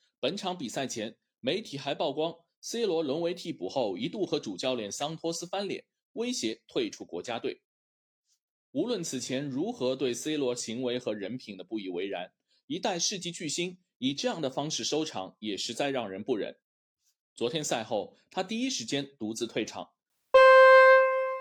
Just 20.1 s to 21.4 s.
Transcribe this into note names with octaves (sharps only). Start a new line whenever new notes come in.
C5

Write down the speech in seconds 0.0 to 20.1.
本场比赛前，媒体还曝光 C 罗沦为替补后，一度和主教练桑托斯翻脸，威胁退出国家队。无论此前如何对 C 罗行为和人品的不以为然，一代世纪巨星以这样的方式收场，也实在让人不忍。昨天赛后，他第一时间独自退场，